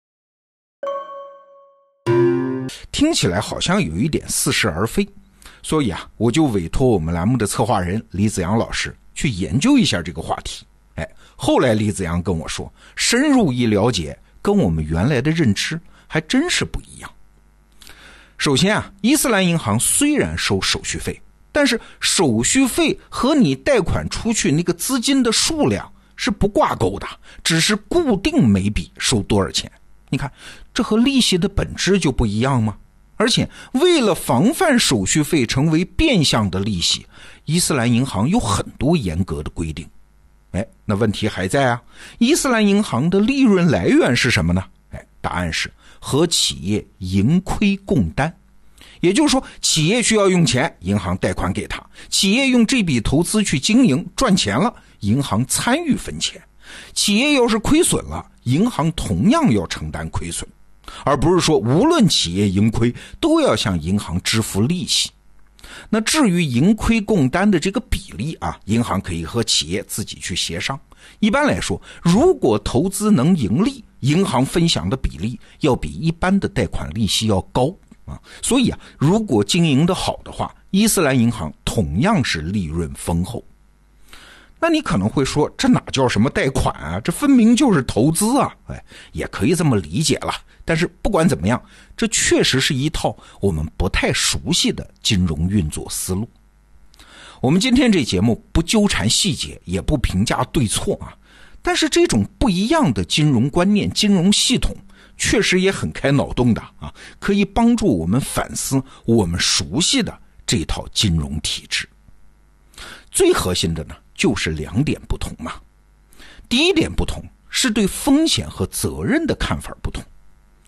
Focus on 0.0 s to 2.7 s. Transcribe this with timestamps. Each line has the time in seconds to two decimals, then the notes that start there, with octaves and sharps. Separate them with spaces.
0.83 C#5 C#6
2.07 C3 F4